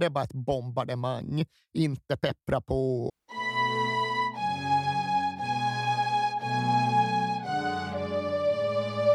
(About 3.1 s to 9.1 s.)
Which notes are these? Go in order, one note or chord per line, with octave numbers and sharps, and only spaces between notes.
B2 A3 B5
F#2 C#3 F#3 G#5
B2 G#3 G#5
B2 F#3 A3 G#5
F#2 D3 G#3 F#5
D5
A2 G#3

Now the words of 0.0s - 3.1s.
Det är bara ett bombardemang. Inte peppra på.